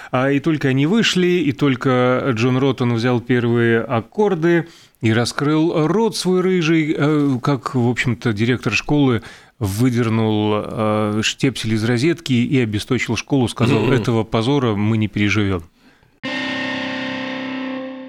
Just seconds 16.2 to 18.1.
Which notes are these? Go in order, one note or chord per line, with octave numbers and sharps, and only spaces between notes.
C4 D4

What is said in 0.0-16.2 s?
А, и только они вышли, и только Джон Роттон взял первые аккорды и раскрыл рот свой рыжий, э, как, в общем-то, директор школы выдернул э, штепсель из розетки и обесточил школу, сказал, этого позора мы не переживем.